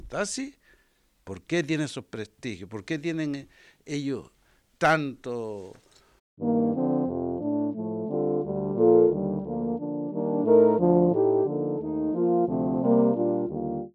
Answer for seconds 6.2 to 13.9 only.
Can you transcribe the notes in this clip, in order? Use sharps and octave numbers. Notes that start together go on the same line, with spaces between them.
G2 D#3 A#3
D3 F3 C4
F2 C3 F3
A2 A3 D4
A2 F3 A3
D3 G3 C4 F4 A4
D2 D3 G3
A#2 F3 A#3 F4 A4
D#2 D3 G3
D2 D3 F3 A#3
D3 F3 A#3 D4
D#3 G3 A#3 D4
A2 A3 D#4 A#4
D2 D3 F3
A2 A3 D#4 G4
D3 F3 A#3 D#4 A4
D#2 D#3 A3 D#4
F3 A#3 F4
D2 C3 F3 A3 C4
C3 G3 A#3
A#2 G3 D4 F4
D#2 D3 G3 A#3 F4